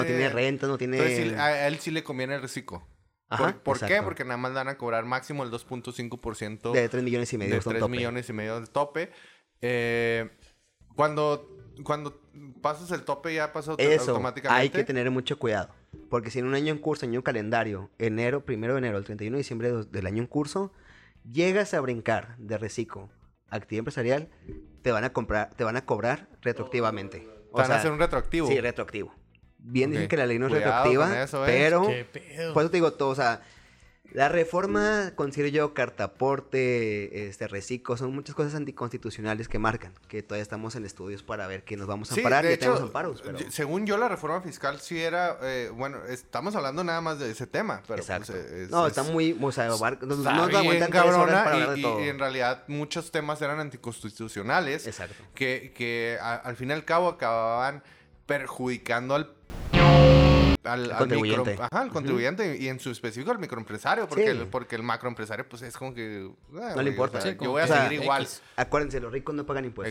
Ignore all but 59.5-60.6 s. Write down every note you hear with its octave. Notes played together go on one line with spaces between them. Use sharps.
C#2 D3 F3 G3 C#4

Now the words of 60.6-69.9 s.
al, contribuyente. micro- ajá, al contribuyente y en su específico al microempresario, porque, Sí. el, porque el macroempresario, pues es como que. ah, le güey, importa. o sea, Sí, yo voy a seguir X. igual. Acuérdense, los ricos no pagan impuestos.